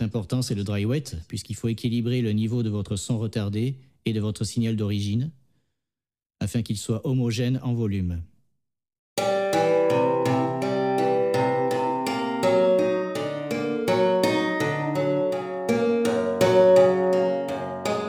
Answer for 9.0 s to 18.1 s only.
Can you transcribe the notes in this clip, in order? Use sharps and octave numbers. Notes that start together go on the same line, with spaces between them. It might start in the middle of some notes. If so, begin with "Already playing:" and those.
G3
E3
C3
C3
G3
E3
C3
C3
A#3
F#3
D#4
D3
A#3
F#3
D#4
D3
F#3
C#3
A#3
F#2
F#3
C#3
A#3
F#2
G#3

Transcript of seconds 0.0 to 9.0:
important, c'est le dry wet, puisqu'il faut équilibrer le niveau de votre son retardé et de votre signal d'origine, afin qu'il soit homogène en volume.